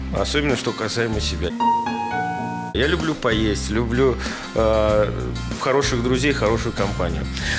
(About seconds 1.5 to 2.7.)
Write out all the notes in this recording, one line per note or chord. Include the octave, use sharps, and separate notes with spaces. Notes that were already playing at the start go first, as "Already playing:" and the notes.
Already playing: A#3
A#3 A#5
A#3 G#5
A#1 F#5
A#1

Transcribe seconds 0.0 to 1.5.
Особенно, что касаемо себя.